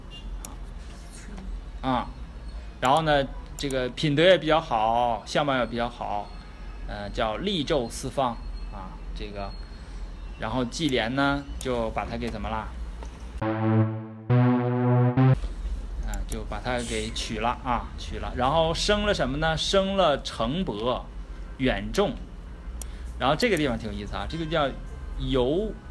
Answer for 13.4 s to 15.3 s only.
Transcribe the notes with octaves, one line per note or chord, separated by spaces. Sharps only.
A2
B2
C3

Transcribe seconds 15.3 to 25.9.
啊，就把他给娶了啊，娶了，然后生了什么呢？生了程伯、远仲，然后这个地方挺有意思啊，这个叫游，